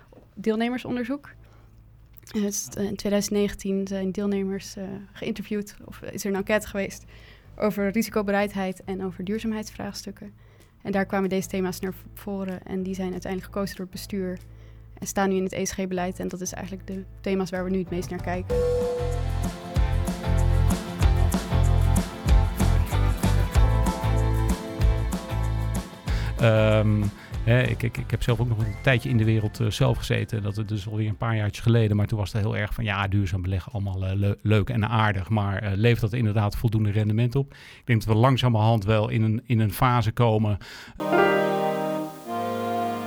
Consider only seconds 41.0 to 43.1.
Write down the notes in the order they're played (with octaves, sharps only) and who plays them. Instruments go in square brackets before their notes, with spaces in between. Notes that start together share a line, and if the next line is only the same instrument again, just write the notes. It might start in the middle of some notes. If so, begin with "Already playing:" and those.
Already playing: [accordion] D#3 G3 C4 D#4
[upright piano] F4
G4
[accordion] G#2 F3 A#3 F4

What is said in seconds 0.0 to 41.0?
deelnemersonderzoek. Dus in 2019 zijn deelnemers geïnterviewd, of is er een enquête geweest over risicobereidheid en over duurzaamheidsvraagstukken. En daar kwamen deze thema's naar voren en die zijn uiteindelijk gekozen door het bestuur en staan nu in het ESG-beleid. En dat is eigenlijk de thema's waar we nu het meest naar kijken. Um, ik, ik, ik heb zelf ook nog een tijdje in de wereld uh, zelf gezeten. Dat is dus alweer een paar jaartjes geleden. Maar toen was het heel erg van ja, duurzaam beleggen, allemaal uh, leuk en aardig. Maar uh, levert dat inderdaad voldoende rendement op? Ik denk dat we langzamerhand wel in een, in een fase komen.